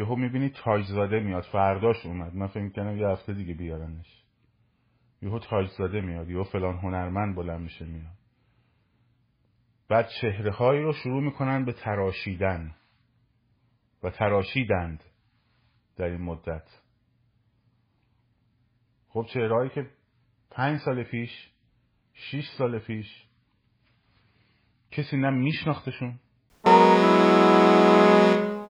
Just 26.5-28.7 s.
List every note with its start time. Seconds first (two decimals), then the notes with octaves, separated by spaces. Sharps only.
26.66 F#3 G#3 B3 A#4
27.02 E4